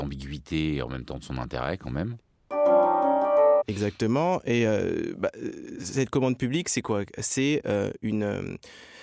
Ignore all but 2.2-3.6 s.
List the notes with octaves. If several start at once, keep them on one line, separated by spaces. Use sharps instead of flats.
D4 G4 D5
F3 G3 C#4
D#4
C#4 D#4
G4 D5
A4 B4 D#5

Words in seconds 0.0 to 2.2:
ambiguïtés et en même temps de son intérêt quand même.